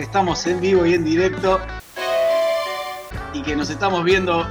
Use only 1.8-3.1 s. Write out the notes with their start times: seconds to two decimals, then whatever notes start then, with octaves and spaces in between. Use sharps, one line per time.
1.96 E4 F#4 C5 C#5 D#5
2.27 D5 C6
2.66 F#4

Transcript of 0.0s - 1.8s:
estamos en vivo y en directo